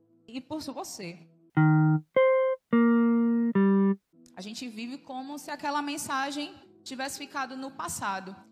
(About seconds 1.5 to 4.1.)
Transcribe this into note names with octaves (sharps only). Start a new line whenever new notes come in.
D#3
C5
A#3
G3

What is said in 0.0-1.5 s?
e por você.